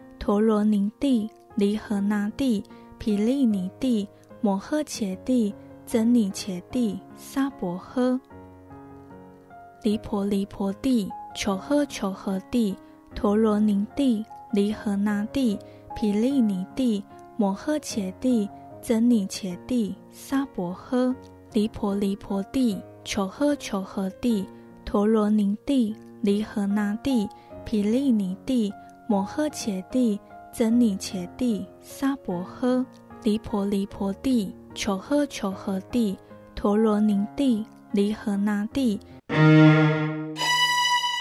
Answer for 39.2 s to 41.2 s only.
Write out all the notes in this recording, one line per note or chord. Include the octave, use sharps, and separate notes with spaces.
D#3
B5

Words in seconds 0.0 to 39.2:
陀罗尼帝，离合那帝，毗利尼帝，摩诃伽帝，真尼伽帝，沙婆诃。离婆离婆帝，求诃求诃帝，陀罗尼帝，离合那帝，毗利尼帝，摩诃伽帝，僧尼伽帝，沙婆诃。离婆离婆帝，求诃求诃帝，陀罗尼帝，离合那帝，毗利尼帝，摩诃伽帝，僧尼伽帝，沙婆诃。离婆离婆帝，求诃求诃帝，陀罗尼帝，离合那帝。